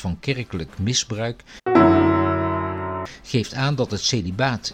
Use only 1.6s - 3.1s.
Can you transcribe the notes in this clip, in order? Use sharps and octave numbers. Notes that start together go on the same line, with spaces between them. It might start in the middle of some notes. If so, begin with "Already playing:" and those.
F#4
F#2 D3 F#3 E4